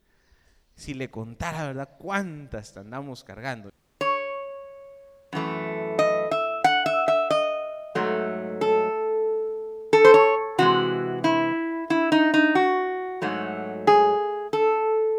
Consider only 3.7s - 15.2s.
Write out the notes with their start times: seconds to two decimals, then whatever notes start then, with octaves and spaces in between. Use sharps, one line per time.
4.01 C#5
5.33 F#2 E3 A3
5.99 D#5
6.31 E5
6.64 F#5
6.86 E5
7.08 E5
7.30 D#5
7.95 G#2 F#3 A3
8.61 A4
9.93 A4
10.05 C5
10.14 C#5
10.58 C3 E3 G#3 F#4
11.24 E4
11.90 E4
12.12 D#4
12.34 D#4
12.55 F#4
13.22 G#2 F#3 A3
13.87 G#4
14.53 A4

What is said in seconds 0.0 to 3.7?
Si le contara, ¿verdad? ¿Cuántas andamos cargando?